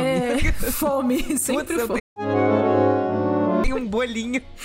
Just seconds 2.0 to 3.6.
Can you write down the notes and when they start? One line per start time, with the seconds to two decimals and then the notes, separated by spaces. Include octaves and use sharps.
2.18 G#2 G#3 C#4 G#4 G#5
2.28 G#5
2.33 F#4 F#5
2.48 A3 A4
2.61 G#2 G#3 C#4 F#4
3.04 G#2 F#3 A3 D4
3.46 F#3 A3 F4